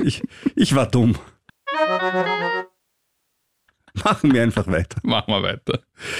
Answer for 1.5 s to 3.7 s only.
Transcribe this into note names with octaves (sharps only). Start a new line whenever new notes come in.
C#5
D#4 D#5
F#3
F#3 F#4
F#3
F3
F#3 G#4
F3 A#4
F#3